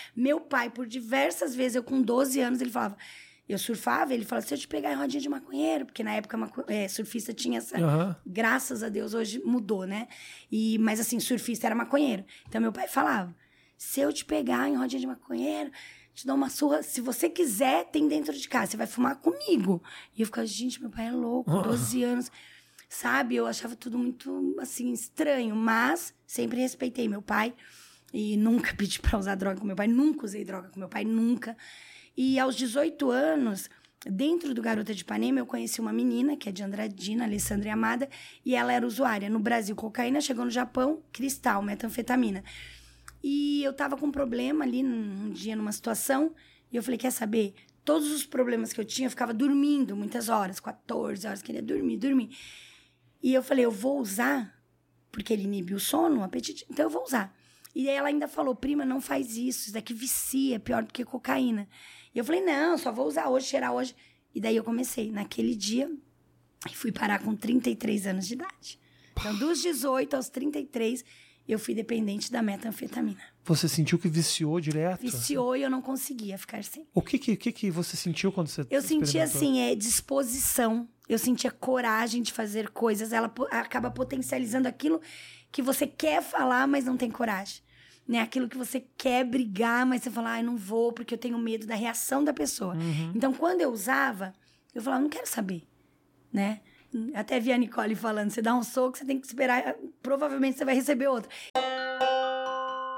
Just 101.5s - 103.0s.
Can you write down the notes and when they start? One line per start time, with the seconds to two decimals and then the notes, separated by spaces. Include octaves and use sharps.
101.55 C4 F#7
101.78 F#6
102.01 C4 F#7
102.23 D#6
102.46 C6
102.68 C6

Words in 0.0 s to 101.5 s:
Meu pai, por diversas vezes, eu com 12 anos, ele falava... Eu surfava, ele falava, se eu te pegar em rodinha de maconheiro, porque na época maco- é, surfista tinha essa. Aham. Graças a Deus, hoje mudou, né? E, mas assim, surfista era maconheiro. Então meu pai falava: se eu te pegar em rodinha de maconheiro, te dou uma surra. Se você quiser, tem dentro de casa, você vai fumar comigo. E eu ficava, gente, meu pai é louco, 12 anos. Sabe? Eu achava tudo muito, assim, estranho, mas sempre respeitei meu pai. E nunca pedi pra usar droga com meu pai, nunca usei droga com meu pai, nunca. E aos 18 anos, dentro do Garota de Ipanema, eu conheci uma menina, que é de Andradina, Alessandra Amada, e ela era usuária. No Brasil, cocaína, chegou no Japão, cristal, metanfetamina. E eu tava com um problema ali num um dia, numa situação, e eu falei: quer saber? Todos os problemas que eu tinha, eu ficava dormindo muitas horas, 14 horas, queria dormir, dormir. E eu falei: eu vou usar, porque ele inibe o sono, o apetite, então eu vou usar. E aí ela ainda falou: prima, não faz isso, isso daqui vicia, é pior do que cocaína. E eu falei: não, só vou usar hoje, cheirar hoje. E daí eu comecei, naquele dia, e fui parar com 33 anos de idade. Então, dos 18 aos 33, eu fui dependente da metanfetamina. Você sentiu que viciou direto? Viciou e eu não conseguia ficar sem. O que que, que que você sentiu quando você Eu sentia experimentou? assim, é disposição. Eu sentia coragem de fazer coisas. Ela acaba potencializando aquilo que você quer falar, mas não tem coragem. Né? Aquilo que você quer brigar, mas você fala, ai, não vou, porque eu tenho medo da reação da pessoa. Então, quando eu usava, eu falava, não quero saber. Né? Até vi a Nicole falando, você dá um soco, você tem que esperar, provavelmente você vai receber outro.